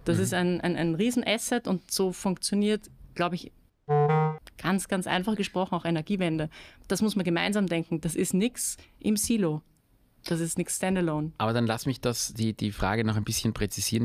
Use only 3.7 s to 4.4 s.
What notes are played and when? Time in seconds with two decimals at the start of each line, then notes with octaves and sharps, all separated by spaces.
3.89 D3
4.08 D#3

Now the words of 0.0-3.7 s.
Das mhm. ist ein, ein, ein Riesenasset und so funktioniert, glaube ich,